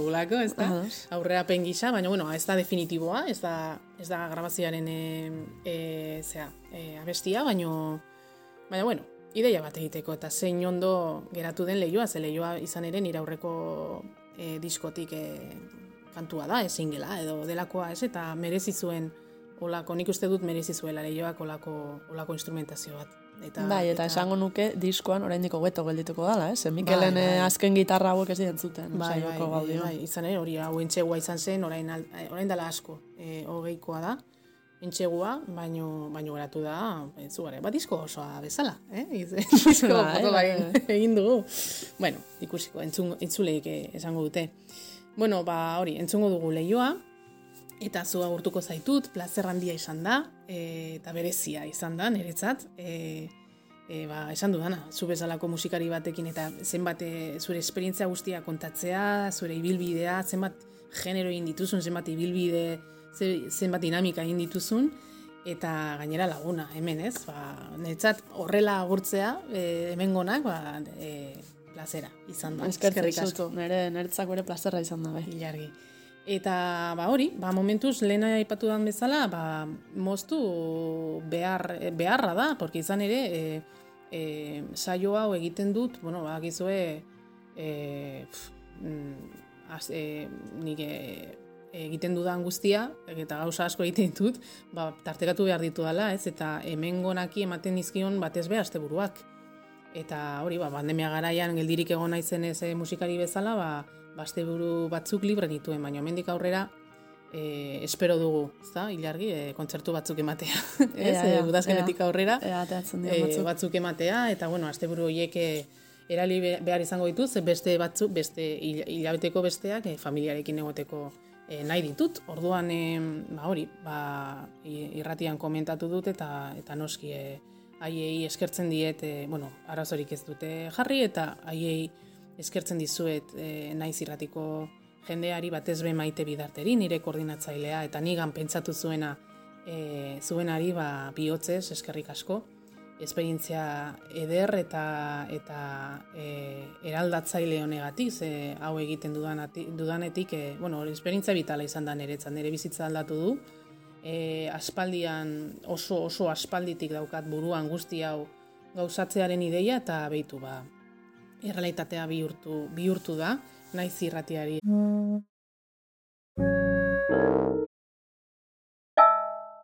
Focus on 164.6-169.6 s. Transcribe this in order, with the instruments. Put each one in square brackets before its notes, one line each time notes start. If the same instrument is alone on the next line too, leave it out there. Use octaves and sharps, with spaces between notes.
[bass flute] G#3
[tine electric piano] A1 F#3 C#4 [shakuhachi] C#5
[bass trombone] C2 [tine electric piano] D#4 A4 A#4
[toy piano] D#5 E5 G#5 A5 E6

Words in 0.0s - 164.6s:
dugulako, ez da? Ados. Aurrera gisa, baina bueno, ez da definitiboa, ez da, ez da grabazioaren e, e, zea, e, abestia, baino, baina bueno, ideia bat egiteko eta zein ondo geratu den lehioa, ze lehioa izan ere nire aurreko e, diskotik e, kantua da, ez singela edo delakoa ez, eta merezi zuen olako, nik uste dut merezi zuela lehioak olako, olako instrumentazio bat. Eta, bai, eta, esango nuke diskoan oraindik hobeto geldituko dala, ez? Mikelen Bai, eh, bai. azken gitarra hauek ez diren zuten. Bai, bai, bai, gaudioan. bai, izan ere, hori hau entxegua izan zen, orain, eh, orain dela asko, e, hogeikoa da, entxegua, baino, baino geratu da, entzugare, bat disko osoa bezala, eh? Iz- disko Bai, foto bai, bai, egin dugu. Bueno, ikusiko, entzun, entzuleik eh, esango dute. Bueno, ba, hori, entzungo dugu lehioa, eta zu agurtuko zaitut, plazer handia izan da, e, eta berezia izan da, niretzat, e, e, ba, esan dudana, zu bezalako musikari batekin eta zenbat e, zure esperientzia guztia kontatzea, zure ibilbidea, zenbat genero egin dituzun, zenbat ibilbide, ze- zenbat dinamika egin dituzun, eta gainera laguna, hemen ez, ba, niretzat horrela agurtzea, e, hemen gonak, ba, e, plazera izan da. Eskerrik asko. nire niretzako ere plazerra izan da, bai. Ilargi. Eta ba hori, ba momentuz lehena aipatu dan bezala, ba moztu behar, beharra da, porque izan ere e, e, saio hau egiten dut, bueno, ba gizue e, pf, mm, az, e, nik e, egiten dudan guztia, eta gauza asko egiten ditut, ba, tartekatu behar ditu dela, ez, eta hemen gonaki ematen dizkion batez be asteburuak. Eta hori, ba, pandemia garaian geldirik egon naizen ez eh, musikari bezala, ba, basteburu batzuk libre nituen, baina hemendik aurrera e, espero dugu, ezta? Ilargi, e, kontzertu batzuk ematea. ez, Ea, ea, udazkenetik ea. aurrera Ea, ateratzen dira e, batzuk. batzuk ematea, eta bueno, asteburu horiek erali be- behar izango dituz, beste batzuk, beste hil- hilabeteko besteak e, familiarekin egoteko e, nahi ditut. Orduan, e, ba hori, ba, irratian komentatu dut eta eta noski e, haiei eskertzen diet, e, bueno, arazorik ez dute jarri eta haiei eskertzen dizuet e, naiz irratiko jendeari batez be maite bidarteri, nire koordinatzailea eta nigan pentsatu zuena e, zuenari ba, bihotzez eskerrik asko. Esperientzia eder eta eta e, eraldatzaile honegatik, ze hau egiten dudanati, dudanetik, e, bueno, esperientzia vitala izan da niretzat, nire bizitza aldatu du, e, aspaldian oso oso aspalditik daukat buruan guzti hau gauzatzearen ideia eta behitu ba errealitatea bihurtu, bihurtu da, naiz irratiari